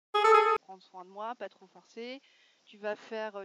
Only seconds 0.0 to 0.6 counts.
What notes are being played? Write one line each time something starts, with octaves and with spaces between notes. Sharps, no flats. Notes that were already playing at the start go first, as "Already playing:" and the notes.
G#4
A4
G#4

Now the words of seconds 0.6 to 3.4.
prendre soin de moi, pas trop forcer. Tu vas faire, euh,